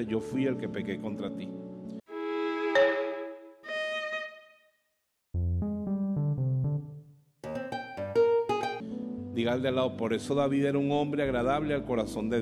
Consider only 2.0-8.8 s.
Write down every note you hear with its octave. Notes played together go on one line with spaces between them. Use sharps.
E4 G#4
C#5
D#5
F2
G#3
G3
D3
C3
D3
D#2
C4
G5
G2
A#4
G#4
G5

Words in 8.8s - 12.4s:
Diga al de al lado, por eso David era un hombre agradable al corazón de